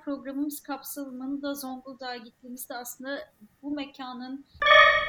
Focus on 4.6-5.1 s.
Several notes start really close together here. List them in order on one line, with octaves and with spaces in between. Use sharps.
D5 C#6 D#5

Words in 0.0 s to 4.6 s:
programımız kapsamında Zonguldak'a gittiğimizde aslında bu mekanın